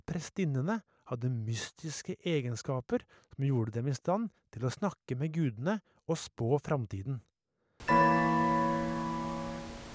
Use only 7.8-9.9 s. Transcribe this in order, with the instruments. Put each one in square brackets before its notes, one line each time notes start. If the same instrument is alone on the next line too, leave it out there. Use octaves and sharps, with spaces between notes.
[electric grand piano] E3 A#3 C#5 B5 A6 E7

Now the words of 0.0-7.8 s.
prestinnene hadde mystiske egenskaper som gjorde dem i stand til å snakke med gudene og spå framtiden.